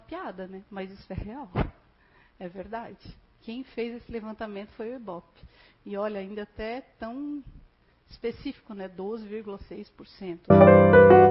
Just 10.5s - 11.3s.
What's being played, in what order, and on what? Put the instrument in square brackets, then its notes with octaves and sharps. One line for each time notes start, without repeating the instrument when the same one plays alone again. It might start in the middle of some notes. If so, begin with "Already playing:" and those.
Already playing: [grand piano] G2 E3 G3 D5
D5
C5
B4
F#4